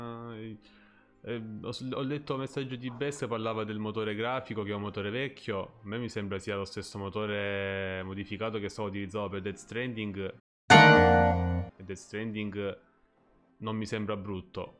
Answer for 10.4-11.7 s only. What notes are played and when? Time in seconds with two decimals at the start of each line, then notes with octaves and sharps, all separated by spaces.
10.70 D3 D#3 A3 A#3 D4 F#5
10.96 F2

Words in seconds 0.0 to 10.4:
eh, eh, ho, ho letto un messaggio di Bess che parlava del motore grafico che è un motore vecchio. A me mi sembra sia lo stesso motore modificato che stavo utilizzando per Dead Stranding.